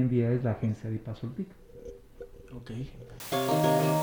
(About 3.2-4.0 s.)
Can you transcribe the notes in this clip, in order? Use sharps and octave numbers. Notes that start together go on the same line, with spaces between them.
C3 C#5 F5
D#3 A#3
C3 A#4 C#5
D#3 A#3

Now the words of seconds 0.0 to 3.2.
en día es la agencia de Ipazoltic. Ok.